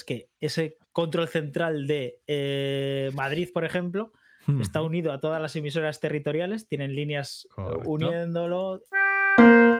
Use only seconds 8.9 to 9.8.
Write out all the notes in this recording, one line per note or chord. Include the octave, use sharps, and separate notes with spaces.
G4
A#3 C5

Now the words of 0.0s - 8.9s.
que ese control central de eh, Madrid, por ejemplo, está unido a todas las emisoras territoriales, tienen líneas uniéndolo